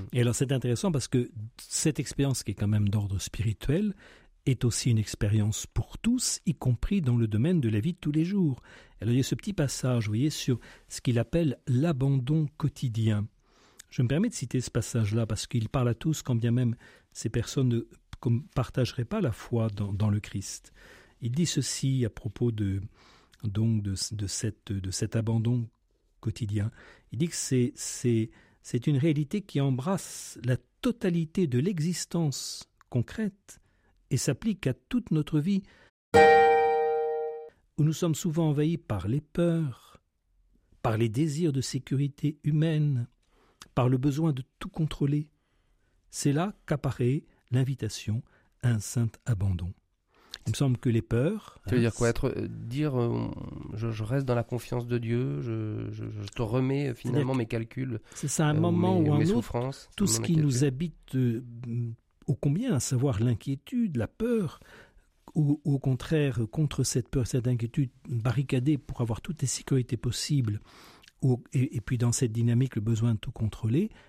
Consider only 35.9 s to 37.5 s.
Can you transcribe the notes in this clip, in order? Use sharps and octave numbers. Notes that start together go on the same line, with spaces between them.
A#4 D#5 G5